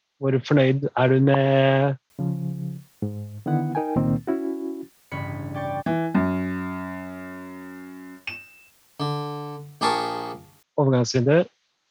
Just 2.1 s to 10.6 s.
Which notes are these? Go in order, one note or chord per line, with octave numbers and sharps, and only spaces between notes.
C#3 F3
G#2
D3 D#3 B3 E4 F#5
D#4 A#4 G5 G#5
C#2 A#2 D#3 A#3 C4
C#4 E4 F#4
A1 G2 C#3 C#4 B5 C#7
D5 G5 C#6 A6
E3
F#2
E7
D3
A#1 G4 G#4 A#4 A5 C#6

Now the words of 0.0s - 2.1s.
Hvor fornøyd er du med